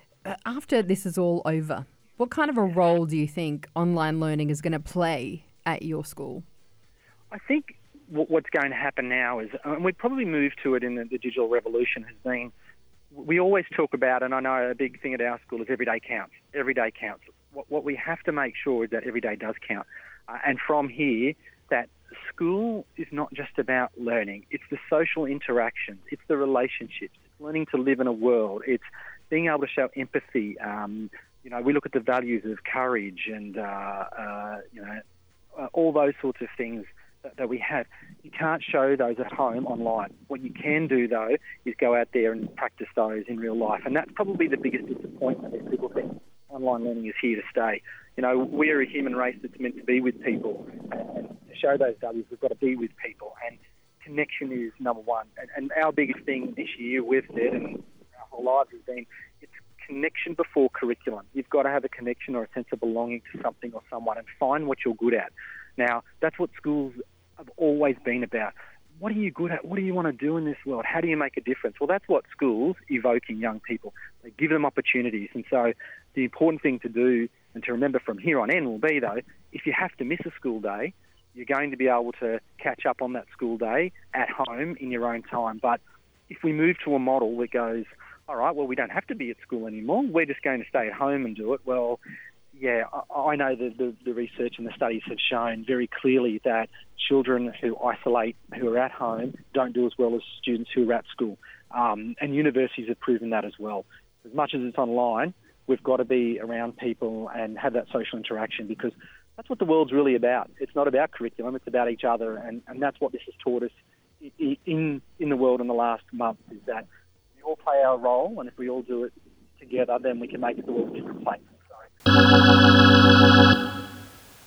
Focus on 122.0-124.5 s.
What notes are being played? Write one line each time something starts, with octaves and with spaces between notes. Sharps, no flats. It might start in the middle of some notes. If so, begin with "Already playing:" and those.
G2 B3 C#4 E6 F#6 G#6